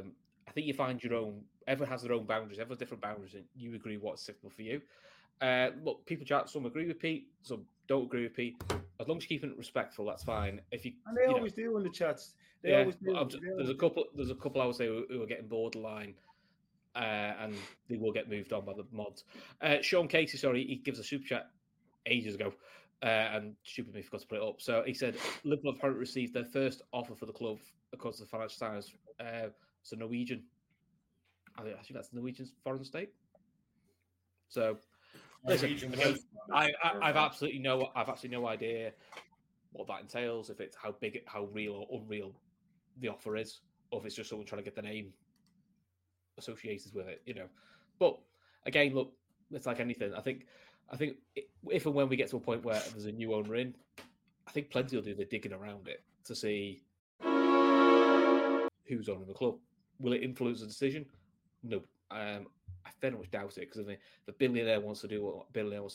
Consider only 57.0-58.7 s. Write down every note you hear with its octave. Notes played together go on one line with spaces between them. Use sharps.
C#4 E4 F4 A#4 C#5 D5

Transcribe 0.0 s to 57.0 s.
Um, I think you find your own. Everyone has their own boundaries. Everyone's different boundaries, and you agree what's suitable for you. Uh, look, people chat. Some agree with Pete, some don't agree with Pete. As long as you're keeping it respectful, that's fine. If you and they you always know, do in the chats. They yeah, always do. there's a couple. There's a couple I would say who, who are getting borderline, uh, and they will get moved on by the mods. Uh, Sean Casey, sorry, he gives a super chat ages ago, uh, and stupid me forgot to put it up. So he said Liverpool have received their first offer for the club according to the Financial Times. Uh, it's a Norwegian. I think that's the Norwegian foreign state. So listen, I, I, have absolutely no, I've absolutely no idea what that entails. If it's how big, how real or unreal the offer is, or if it's just someone trying to get the name associated with it, you know. But again, look, it's like anything. I think I think if and when we get to a point where there's a new owner in, I think plenty will do the digging around it to see